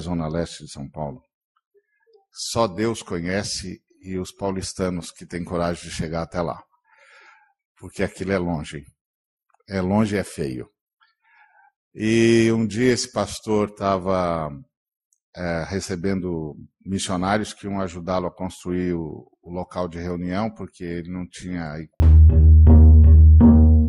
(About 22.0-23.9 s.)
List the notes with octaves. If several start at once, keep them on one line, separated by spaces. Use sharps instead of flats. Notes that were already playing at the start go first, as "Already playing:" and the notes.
Already playing: D#2
D#2
D#2 A#3
D#2
D#2 A#3